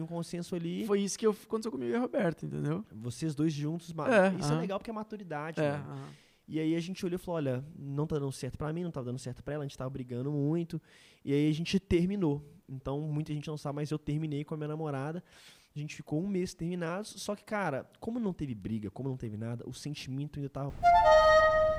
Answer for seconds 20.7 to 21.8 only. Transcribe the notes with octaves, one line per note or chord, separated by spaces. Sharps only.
F5
A5
D#5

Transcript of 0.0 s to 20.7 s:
um consenso ali. Foi isso que eu, aconteceu comigo e a Roberta, entendeu? Vocês dois juntos, É, isso é legal porque é maturidade, É, aham. E aí a gente olhou e falou, olha, não tá dando certo pra mim, não tá dando certo pra ela, a gente tava brigando muito. E aí a gente terminou. Então, muita gente não sabe, mas eu terminei com a minha namorada. A gente ficou um mês terminados. Só que, cara, como não teve briga, como não teve nada, o sentimento ainda tava